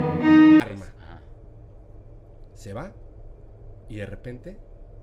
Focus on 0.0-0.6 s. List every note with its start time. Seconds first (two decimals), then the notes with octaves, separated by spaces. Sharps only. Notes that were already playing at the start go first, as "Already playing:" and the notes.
Already playing: F2 D#3 B3
0.22 D#4